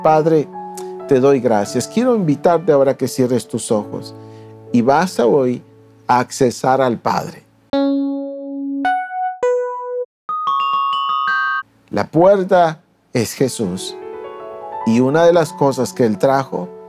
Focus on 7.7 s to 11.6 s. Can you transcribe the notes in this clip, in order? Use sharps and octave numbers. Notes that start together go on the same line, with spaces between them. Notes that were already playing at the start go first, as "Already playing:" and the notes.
C#4
F#5
B4
D#6
C#6
F7
C#6
F#7
D#6
G6